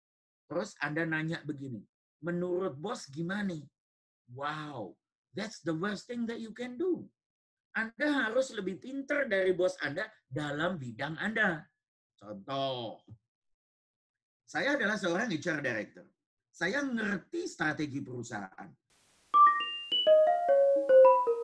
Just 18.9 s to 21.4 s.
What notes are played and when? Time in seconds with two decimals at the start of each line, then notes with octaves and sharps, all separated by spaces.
19.34 D6
19.47 A#6
19.60 F7
19.92 F#7
20.07 D#5
20.27 F5
20.49 C#5
20.76 D#4
20.89 C5
21.05 B5
21.27 A#4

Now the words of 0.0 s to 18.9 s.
Terus Anda nanya begini, menurut bos gimana? Wow, That's the worst thing that you can do. Anda harus lebih pintar dari bos Anda dalam bidang Anda. Contoh, saya adalah seorang HR director. Saya ngerti strategi perusahaan.